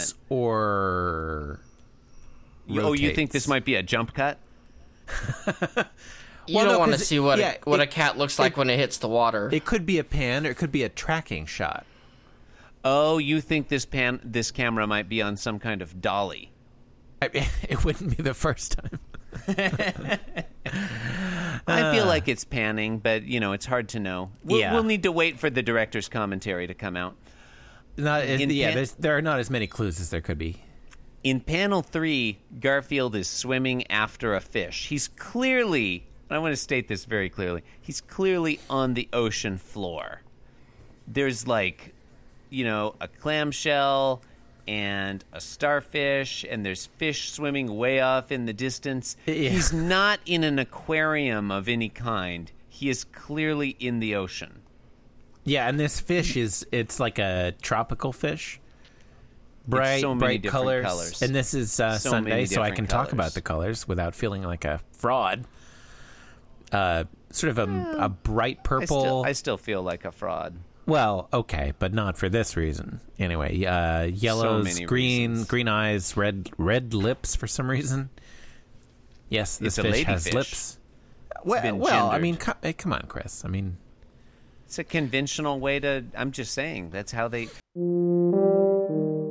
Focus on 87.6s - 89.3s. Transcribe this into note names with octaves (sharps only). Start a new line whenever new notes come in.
F3
G3
D#3